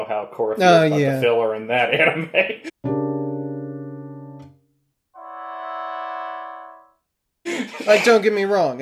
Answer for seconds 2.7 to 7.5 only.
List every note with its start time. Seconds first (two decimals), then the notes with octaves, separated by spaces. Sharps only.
2.84 C#3 D4 G4 A#4
5.17 E4 C#5 D5 E5 F#5 C6